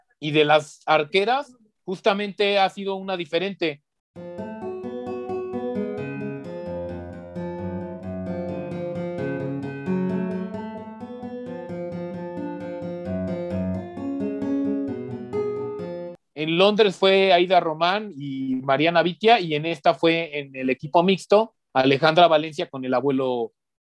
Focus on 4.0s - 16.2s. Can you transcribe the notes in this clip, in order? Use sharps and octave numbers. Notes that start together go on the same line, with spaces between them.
F3
A3
F#4
B3
F#4
F#4
B3
G#3
C#3
G#3
F3
F2
F2
F2
F3
F#2
F#2
F#2
F3
D3
F3
F3
C#3
C#3
C#3
F#3
A3
A3
A3
A3
B3
B3
F3
F3
F3
F3
D4
F3
F3
F#2
F3
F#2
F4
C#4
G#3
C#4
G#3
B2
B2
G#4
D4
F3